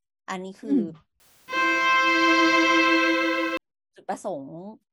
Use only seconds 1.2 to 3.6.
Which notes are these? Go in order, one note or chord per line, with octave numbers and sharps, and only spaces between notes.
E4 C5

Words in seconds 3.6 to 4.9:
จุดประสงค์